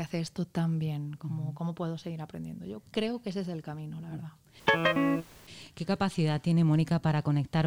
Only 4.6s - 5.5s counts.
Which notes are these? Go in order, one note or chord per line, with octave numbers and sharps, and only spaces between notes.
A4 C#5
E3
C5 D#5
C#4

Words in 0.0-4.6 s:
hace esto tan bien, cómo, cómo puedo seguir aprendiendo. Yo creo que ese es el camino, la verdad.